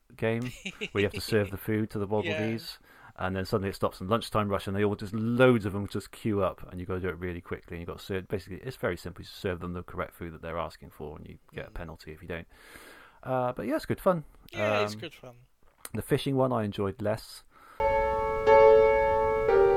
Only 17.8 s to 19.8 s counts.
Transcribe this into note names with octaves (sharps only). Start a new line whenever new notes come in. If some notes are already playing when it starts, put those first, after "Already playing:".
Already playing: A4 C#5
A4 C#5
G4 A#4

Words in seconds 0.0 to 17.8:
game where you have to serve the food to the Waddle Dees. And then suddenly it stops and lunchtime rush, and they all just loads of them just queue up, and you've got to do it really quickly. And you've got to serve. Basically, it's very simple. You serve them the correct food that they're asking for, and you get a Mm. penalty if you don't. Uh, but yeah, it's good fun. Yeah, it's Um, good fun. The fishing one I enjoyed less.